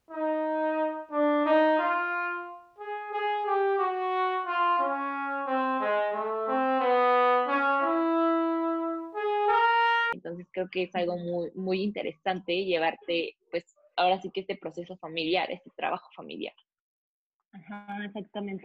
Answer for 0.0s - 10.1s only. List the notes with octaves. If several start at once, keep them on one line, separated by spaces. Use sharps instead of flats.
D#4
D4
D#4
F4
G#4
G#4
G4
F#4
F4
C#4
C4
G#3
A3
C4
B3
C#4
E4
G#4
A#4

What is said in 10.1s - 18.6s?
Entonces creo que es algo muy, muy interesante llevarte, pues, ahora sí que este proceso familiar, este trabajo familiar. Ajá, exactamente.